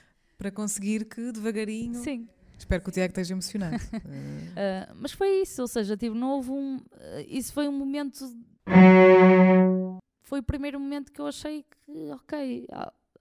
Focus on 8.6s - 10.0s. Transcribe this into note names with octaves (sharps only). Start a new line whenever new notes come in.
F#3